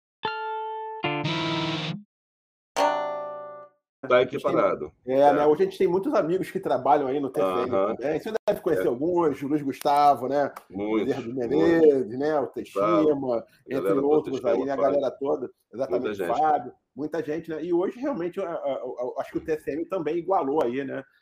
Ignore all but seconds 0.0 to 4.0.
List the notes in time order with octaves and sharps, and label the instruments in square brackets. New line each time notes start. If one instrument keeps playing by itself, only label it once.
[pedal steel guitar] A4 F6
D3 D4 F4
[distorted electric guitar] D#3 F3 [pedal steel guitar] D#4 E4
[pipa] C3 F#3 D4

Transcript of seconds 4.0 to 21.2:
Está equiparado. Tem, é, é, né? Hoje a gente tem muitos amigos que trabalham aí no TCM também. Você deve conhecer é. alguns, o Luiz Gustavo, né? Muitos. O Menezes, né? O Teixeira, entre outros aí, né? A galera toda. Exatamente, muita Fábio. Muita gente, né? E hoje, realmente, eu, eu, eu, acho que o TCM também igualou aí, né?